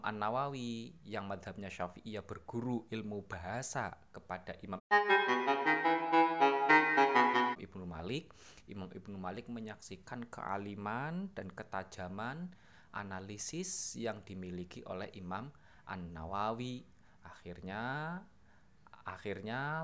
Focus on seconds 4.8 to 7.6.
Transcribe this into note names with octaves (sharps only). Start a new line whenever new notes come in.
G#3
G3
B2
C#3
D#3
E3
E3
C#3
D#3
C#3
B2
B2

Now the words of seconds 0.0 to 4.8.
An-Nawawi yang madhabnya Syafi'iyah berguru ilmu bahasa kepada Imam